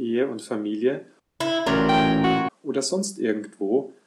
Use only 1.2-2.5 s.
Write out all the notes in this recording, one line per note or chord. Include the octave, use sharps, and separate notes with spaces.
E4
A1 A#2 F#3 A#4
G5
F#4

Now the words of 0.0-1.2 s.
Ehe und Familie